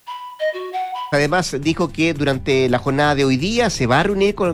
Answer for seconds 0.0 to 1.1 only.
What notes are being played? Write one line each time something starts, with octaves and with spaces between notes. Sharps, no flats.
B5
D#5
F#4
F#5
B5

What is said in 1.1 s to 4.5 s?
Además, dijo que durante la jornada de hoy día se va a reunir con el